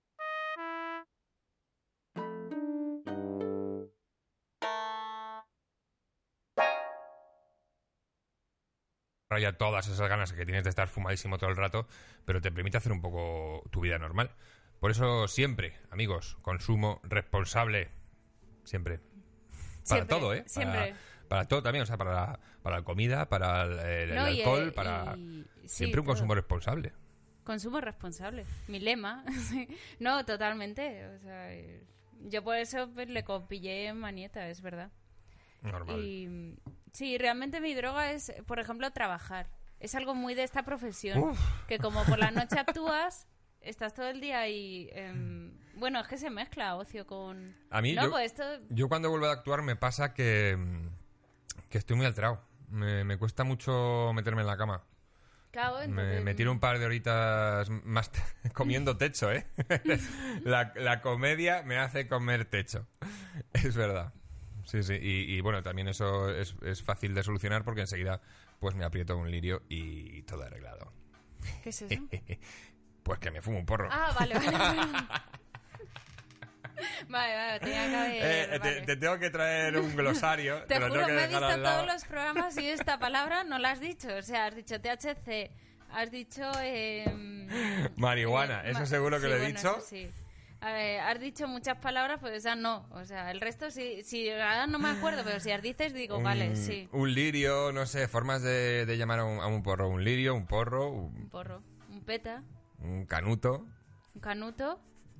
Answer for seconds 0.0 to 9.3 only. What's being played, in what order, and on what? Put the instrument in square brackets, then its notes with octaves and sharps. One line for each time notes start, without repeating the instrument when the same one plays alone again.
[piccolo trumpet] D#5
E4
[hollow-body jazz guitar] F2 A3 B5
[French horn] D4 [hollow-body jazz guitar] D#4
[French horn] G2 [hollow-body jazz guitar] D#4 D#5 F#5
[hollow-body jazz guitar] A4
[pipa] A3 A#4
[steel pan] C#5 D#5 F5 G5 G#5 A#5